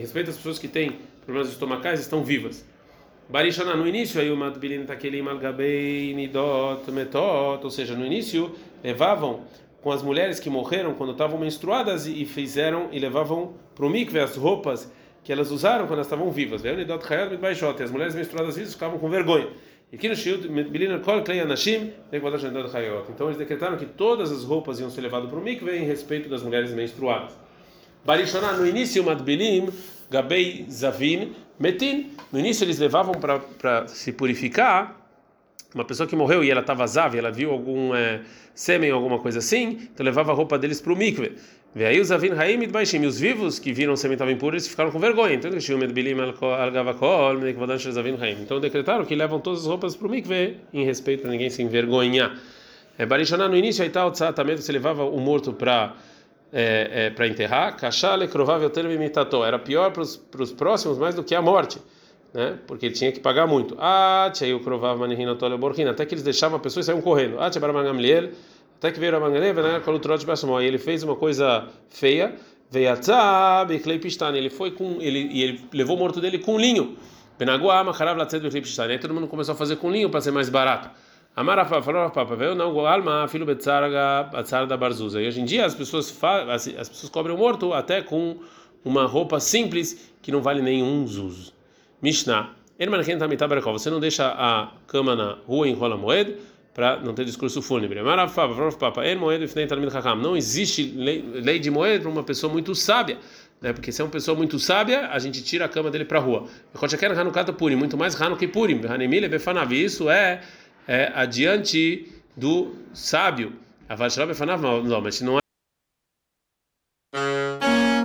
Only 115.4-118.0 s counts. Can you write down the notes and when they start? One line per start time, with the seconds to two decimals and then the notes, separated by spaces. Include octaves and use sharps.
117.14 C#3
117.62 A#3 C#4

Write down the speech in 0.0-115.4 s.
respeito às pessoas que têm problemas estomacais estão vivas. Barishana, no início, aí o Madbilin Takelim Algabei Nidot Metot, ou seja, no início levavam com as mulheres que morreram quando estavam menstruadas e fizeram e levavam para o mikve as roupas que elas usaram quando elas estavam vivas. As mulheres menstruadas vivas ficavam com vergonha. E no então eles decretaram que todas as roupas iam ser levadas para o mikve em respeito das mulheres menstruadas. Barishoná, no início, Madbilim, Gabei Zavin, Metin. No início eles levavam para se purificar uma pessoa que morreu e ela estava zave, ela viu algum é, sêmen, alguma coisa assim, então levava a roupa deles para o mikve. Ve aí os avin haim baixim, os vivos que viram o estava impuro, eles ficaram com vergonha. Então Então decretaram que levam todas as roupas para o mikve em respeito para ninguém se envergonhar. É, Barishaná, no início, aí tal também você levava o morto para é, é, para enterrar. Kachale provável termo imitator. Era pior para os próximos mais do que a morte né? Porque ele tinha que pagar muito. Ah, o provava manihina tole borquina, até que eles deixavam a pessoa e saíam correndo. Ah, tchê baramangamliel, até que veio a manganeva, ele fez uma coisa feia. Veio a ele foi com ele e ele levou o morto dele com linho. Benaguá, macharav latzed. Aí todo mundo começou a fazer com linho para ser mais barato. Amarafa falou papa, veio não alma filho betzarga da barzuza. E hoje em dia as pessoas as, as pessoas cobrem o morto até com uma roupa simples que não vale nenhum uso. Mishnah. Você não deixa a cama na rua em Rola Moed para não ter discurso fúnebre. Não existe lei, lei de Moed para uma pessoa muito sábia. Né? Porque se é uma pessoa muito sábia, a gente tira a cama dele para a rua. Muito mais Hanukkah Purim. Isso é, é adiante do sábio. Não, mas não